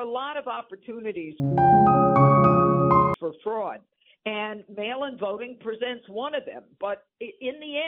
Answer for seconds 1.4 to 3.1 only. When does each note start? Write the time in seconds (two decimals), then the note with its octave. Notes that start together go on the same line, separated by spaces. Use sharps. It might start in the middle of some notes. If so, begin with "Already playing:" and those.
Already playing: C#3
1.51 F3
1.58 G5
1.72 G#3
1.86 D#6
1.94 C#4
2.16 C#3 C#6
2.37 F3
2.44 D#6
2.59 G#3
2.80 C#4
2.91 C6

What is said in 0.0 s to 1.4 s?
a lot of opportunities